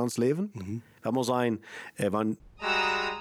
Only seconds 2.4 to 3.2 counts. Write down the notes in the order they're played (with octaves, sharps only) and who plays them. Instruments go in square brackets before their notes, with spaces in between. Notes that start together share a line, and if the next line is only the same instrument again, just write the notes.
[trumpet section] G3 G#3 F#4 [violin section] A#5 D#6 E6